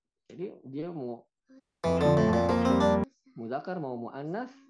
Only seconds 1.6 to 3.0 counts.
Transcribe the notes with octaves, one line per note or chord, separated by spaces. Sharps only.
F2 E3
D3 F3
A2
F2
A#2
F3 A#3
G3 C4
D4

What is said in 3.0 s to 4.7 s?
muzakar mau muannas,